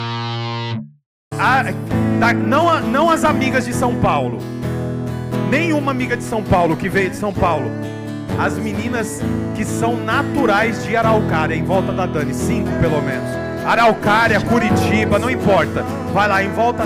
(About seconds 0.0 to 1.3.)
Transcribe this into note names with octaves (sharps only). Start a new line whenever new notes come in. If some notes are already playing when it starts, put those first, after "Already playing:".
Already playing: A#2